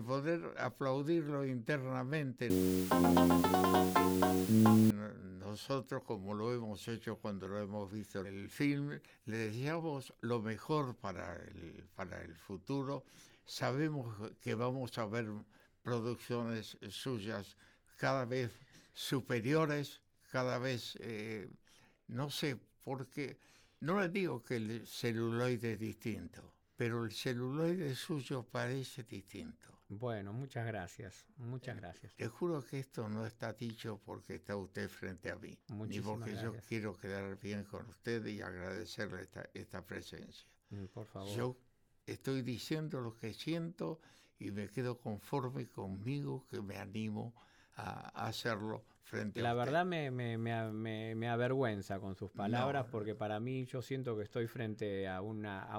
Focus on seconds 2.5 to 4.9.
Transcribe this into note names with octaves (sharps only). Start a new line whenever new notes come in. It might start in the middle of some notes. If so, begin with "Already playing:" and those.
Already playing: F#2
F2 C4 D#4
A#3 C#4
C4 D#4
C#4 F4
F#2 A4
F#4
F4
D#4 F#4
F#2 F4 A4
D#4 F#4
A2
C#4 F4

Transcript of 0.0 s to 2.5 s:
poder aplaudirlo internamente